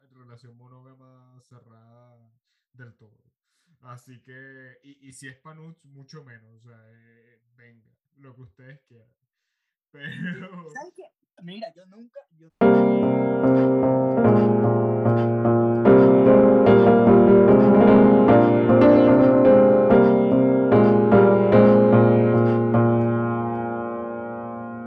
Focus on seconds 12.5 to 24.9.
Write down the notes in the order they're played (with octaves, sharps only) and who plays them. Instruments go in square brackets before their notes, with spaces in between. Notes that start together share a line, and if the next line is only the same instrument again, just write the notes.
[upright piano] C3 G3 A#3
C3
C3
C3
A#3
A#2 G#3
A#2
A#2
A#2
C3 G3 A#3
C3 G#3 C4
A#2 G3 A#3
G3 A#3
A#2 G3
G3
C3 G#3
G3
G#3
A#3
C3 G#3 C4
A#2 A#3 D4
A#2 C4
D4
C4
C3 D4
C4
D4
G#3 C4
C3
C3 G3 A#3
C3
A#2 G#3
A#2 G3 A#3
A#2 G#3 C4
A#2
A#2
A#2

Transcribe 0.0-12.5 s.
relación monógama cerrada del todo. Así que, y, y si es panuts, mucho menos. O sea, eh, venga, lo que ustedes quieran. Pero, ¿Sabes qué? Mira, yo nunca, yo